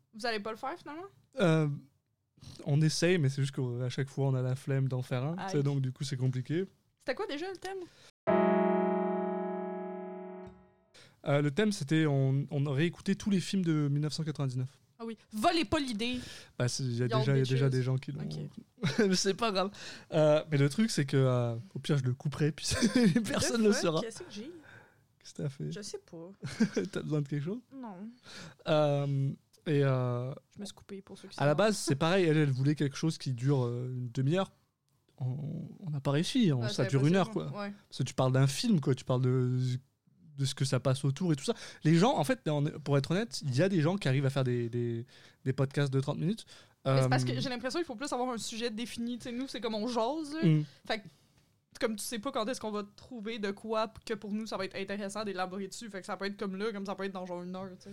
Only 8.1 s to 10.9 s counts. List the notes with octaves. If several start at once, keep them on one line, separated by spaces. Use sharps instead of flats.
F#3 G#3 E4